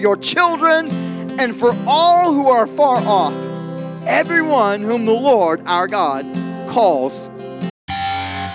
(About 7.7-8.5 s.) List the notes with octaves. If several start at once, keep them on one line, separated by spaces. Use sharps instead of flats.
F#2 G5